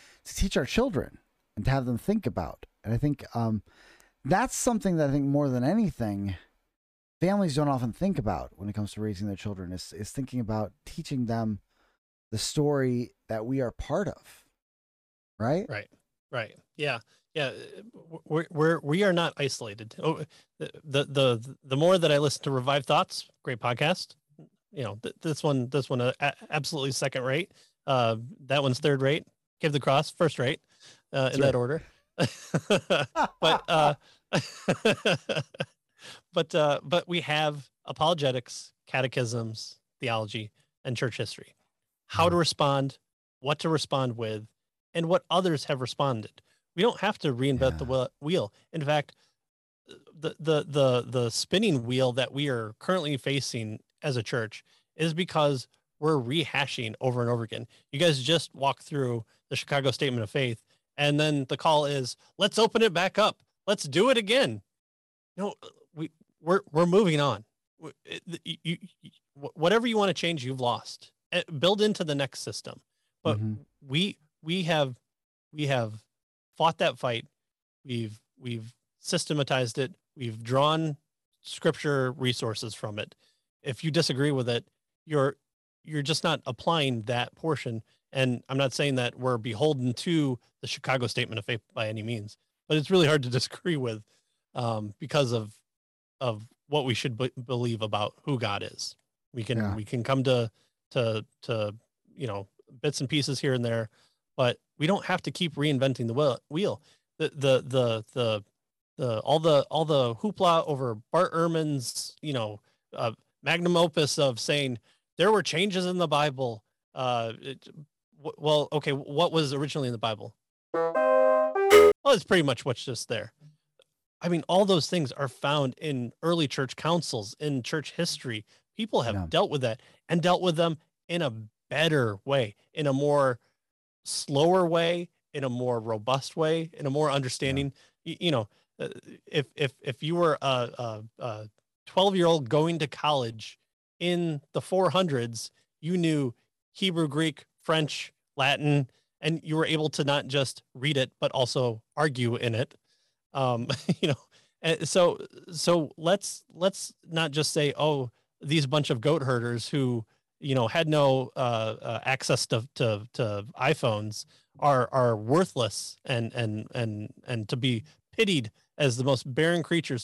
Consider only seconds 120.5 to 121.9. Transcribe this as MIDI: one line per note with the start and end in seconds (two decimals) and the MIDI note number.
120.74 120.88 52
120.95 121.47 60
120.95 121.47 72
120.95 121.47 75
121.55 121.68 67
121.71 121.87 40
121.71 121.88 68